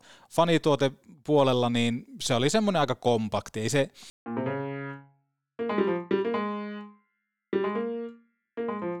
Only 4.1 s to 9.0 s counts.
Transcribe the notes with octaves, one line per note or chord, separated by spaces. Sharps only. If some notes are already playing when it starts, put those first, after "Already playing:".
A#2
C3
C#3
A#3
G#3
G3
F3
G3
A#3
G#3
G3
G#3
A#3
A#3
G#3
F3